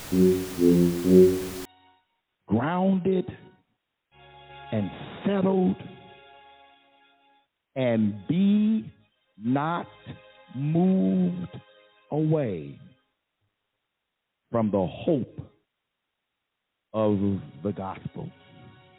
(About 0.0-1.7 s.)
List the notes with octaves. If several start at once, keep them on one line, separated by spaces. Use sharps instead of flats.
F#2
F2
F#2